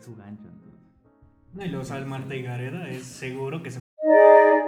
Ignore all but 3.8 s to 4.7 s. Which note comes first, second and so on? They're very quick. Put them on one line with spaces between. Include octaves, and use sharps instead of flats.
D#5 D#4 D5 G#4